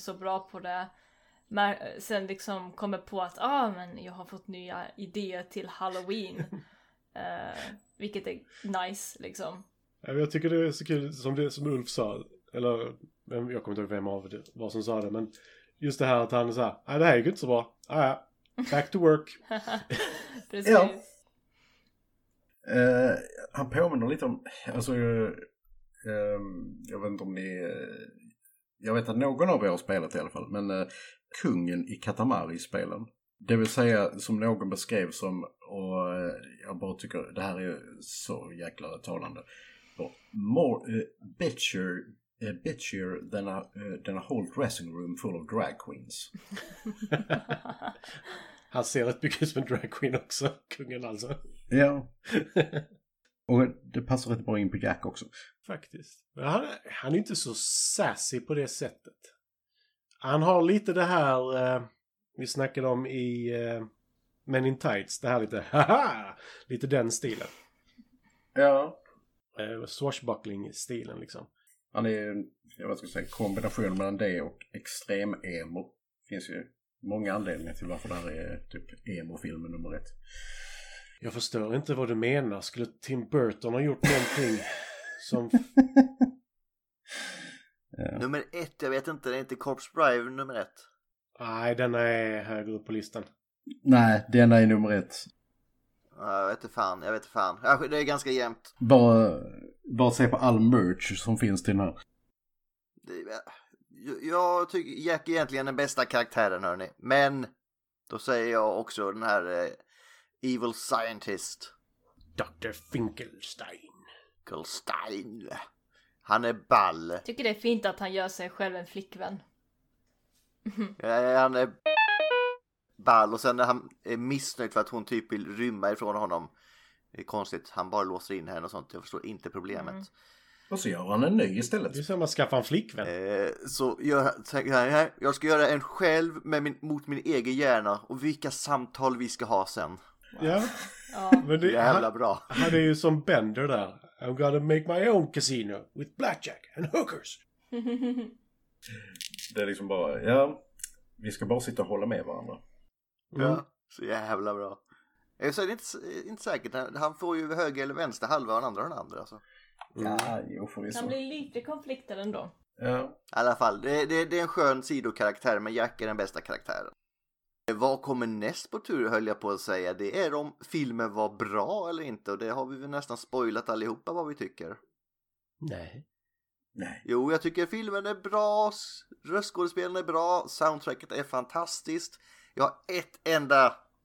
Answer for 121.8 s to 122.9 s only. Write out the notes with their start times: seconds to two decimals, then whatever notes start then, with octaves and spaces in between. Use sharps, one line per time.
121.86 D#5
121.97 A5
122.08 G#5
122.19 D#5
122.30 B4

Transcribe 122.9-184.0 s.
ball och sen när han är missnöjd för att hon typ vill rymma ifrån honom. Det är konstigt, han bara låser in henne och sånt. Jag förstår inte problemet. Mm. Och så gör han en ny istället. Det är som att skaffa en flickvän. Eh, så gör, här, jag ska göra en själv med min, mot min egen hjärna och vilka samtal vi ska ha sen. Ja. ja. Men det, Jävla bra. Han, han är ju som Bender där. I'm gonna make my own casino with blackjack and hookers. det är liksom bara, ja, vi ska bara sitta och hålla med varandra. Mm. Ja, så jävla bra. Så är det inte, inte säkert, han får ju höger eller vänster halva och den andra den andra alltså. Mm. Ja, jo förvisso. Det kan bli lite konflikter ändå. Ja. I alla fall, det, det, det är en skön sidokaraktär men Jack är den bästa karaktären. Vad kommer näst på tur höll jag på att säga. Det är om filmen var bra eller inte och det har vi väl nästan spoilat allihopa vad vi tycker. Nej. Nej. Jo, jag tycker filmen är bra, röstskådespelen är bra, soundtracket är fantastiskt. Jag har ett enda